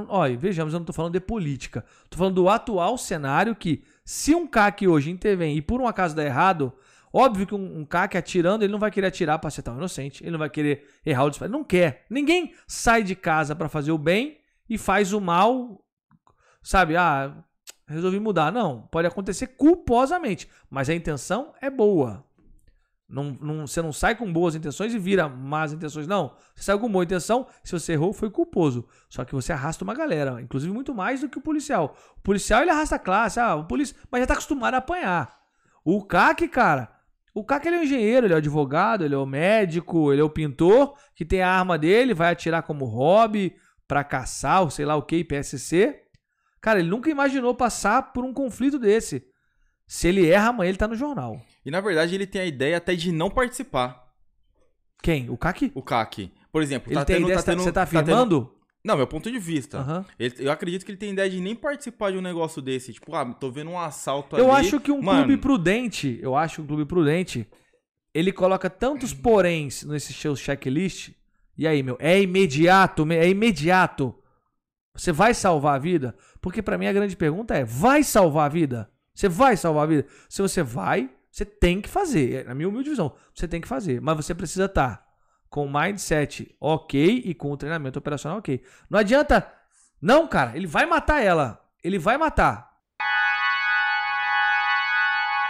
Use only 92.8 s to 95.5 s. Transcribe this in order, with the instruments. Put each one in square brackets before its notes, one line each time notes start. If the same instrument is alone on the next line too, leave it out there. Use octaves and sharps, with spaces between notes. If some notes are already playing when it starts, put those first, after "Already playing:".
[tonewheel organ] G#5 A5 B5 C#6 D#6 F#6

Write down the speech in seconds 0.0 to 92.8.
Olha, vejamos, eu não tô falando de política. Tô falando do atual cenário que, se um CAC hoje intervém e por um acaso dá errado, óbvio que um, um CAC atirando, ele não vai querer atirar pra acertar um inocente. Ele não vai querer errar o disparo. Não quer. Ninguém sai de casa pra fazer o bem e faz o mal. Sabe, ah, resolvi mudar. Não, pode acontecer culposamente, mas a intenção é boa. Não, não- você não sai com boas intenções e vira más intenções, não. Você saiu com boa intenção, se você errou, foi culposo. Só que você arrasta uma galera, inclusive muito mais do que o policial. O policial ele arrasta a classe, ah, o polícia, mas já tá acostumado a apanhar. O CAC, cara, o CAC ele é o engenheiro, ele é o advogado, ele é o médico, ele é o pintor, que tem a arma dele, vai atirar como hobby, pra caçar, ou sei lá o que, PSC. Cara, ele nunca imaginou passar por um conflito desse. Se ele erra, amanhã ele tá no jornal. E na verdade ele tem a ideia até de não participar, Quem? O CAC? o CAC. Por exemplo, Ele tá tem tendo, ideia, tá tendo, você tá tendo- afirmando? Não, meu ponto de vista. Aham. Ele- eu acredito que ele tem ideia de nem participar de um negócio desse. Tipo, ah, tô vendo um assalto ali. Eu acho que um Mano, clube prudente, eu acho que um clube prudente, ele coloca tantos poréns nesse seu checklist. E aí, meu, é imediato, é imediato. Você vai salvar a vida? Porque pra mim a grande pergunta é: vai salvar a vida? Você vai salvar a vida? Se você vai, você tem que fazer. É, Na minha humilde visão, você tem que fazer. Mas você precisa estar com o mindset ok e com o treinamento operacional ok. Não adianta. Não, cara, ele vai matar ela. Ele vai matar.